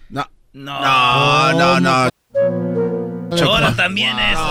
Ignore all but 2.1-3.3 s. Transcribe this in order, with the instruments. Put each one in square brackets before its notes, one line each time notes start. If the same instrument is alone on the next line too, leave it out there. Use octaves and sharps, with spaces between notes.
[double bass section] A#2 F3 B3 [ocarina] C#5
[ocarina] A#4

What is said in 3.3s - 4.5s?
Ahora también Wow, eso.